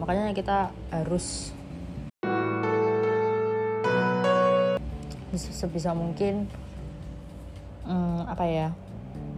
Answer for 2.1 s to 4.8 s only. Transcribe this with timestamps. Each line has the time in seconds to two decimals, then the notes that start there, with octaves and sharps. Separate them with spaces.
2.23 A2 E3 G3 F#4
2.63 A4
3.03 A4
3.84 B2 F#3 B4
4.24 C#5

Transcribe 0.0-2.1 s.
Makanya kita harus